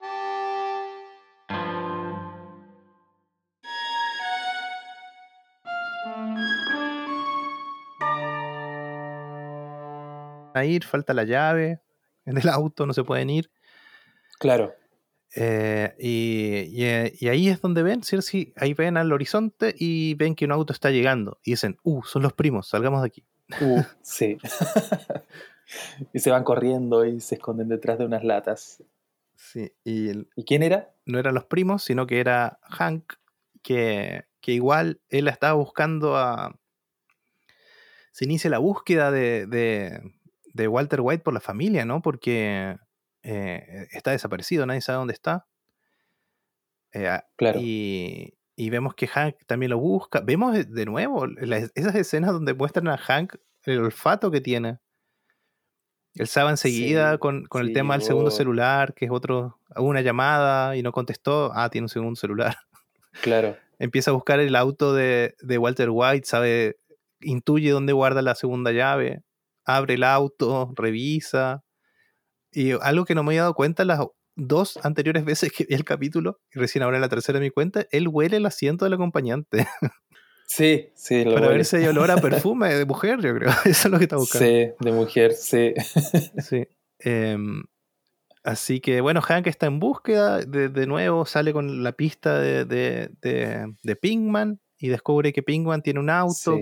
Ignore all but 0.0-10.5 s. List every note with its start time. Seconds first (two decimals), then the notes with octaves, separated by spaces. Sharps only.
0.03 G4 A5
1.50 G2 F3
3.65 A#5 G#6
4.22 F#5
5.66 F5
6.04 A3
6.39 G#6
6.70 D4
7.10 C#6
8.01 D3 D5 A5 A#5